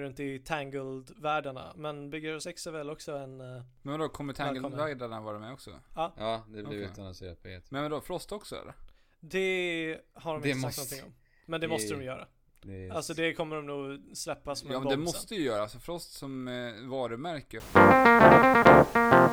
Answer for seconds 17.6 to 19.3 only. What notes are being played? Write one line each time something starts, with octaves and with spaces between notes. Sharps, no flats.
G2 F3 A#3
C4
A#3
D2 C3 F3 A3
A#3
C4
A#3
D2 C3 F3 A#3
A#3
C3 F3